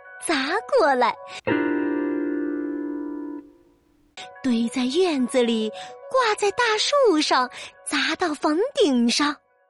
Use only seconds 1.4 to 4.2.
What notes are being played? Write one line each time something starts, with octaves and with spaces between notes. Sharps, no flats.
D4 E4 F4 G4 A#4 C5